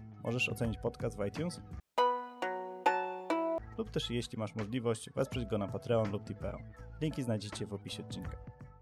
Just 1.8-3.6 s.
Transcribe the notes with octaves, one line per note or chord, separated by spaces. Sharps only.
B3 B5
F#3
F#3 A5
E4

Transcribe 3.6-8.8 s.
lub też jeśli masz możliwość wesprzeć go na Patreon lub Tipeee. Linki znajdziecie w opisie odcinka.